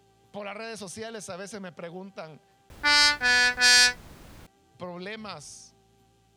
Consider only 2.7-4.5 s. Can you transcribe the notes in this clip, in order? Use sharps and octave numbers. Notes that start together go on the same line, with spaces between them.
D4
B3
B3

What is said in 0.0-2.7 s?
por las redes sociales a veces me preguntan